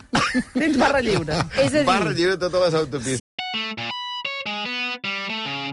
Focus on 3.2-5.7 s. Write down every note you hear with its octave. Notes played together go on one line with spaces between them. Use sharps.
F#5
A3
A#2
B5
C#5
G#3
B3
G3
A3
C#3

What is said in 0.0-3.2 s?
Tens barra lliure. És a dir, barra lliure totes les autopistes.